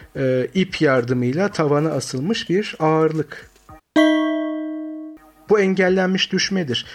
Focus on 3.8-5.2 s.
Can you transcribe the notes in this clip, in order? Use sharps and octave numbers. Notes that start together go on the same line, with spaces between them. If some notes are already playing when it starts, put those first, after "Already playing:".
D#4 D#5 E5 C#6 B6 G7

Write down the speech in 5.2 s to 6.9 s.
bu engellenmiş düşmedir.